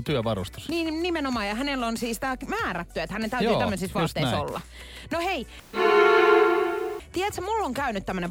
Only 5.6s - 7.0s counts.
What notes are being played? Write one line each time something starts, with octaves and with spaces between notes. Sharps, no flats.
F4 F#4 G#4 A4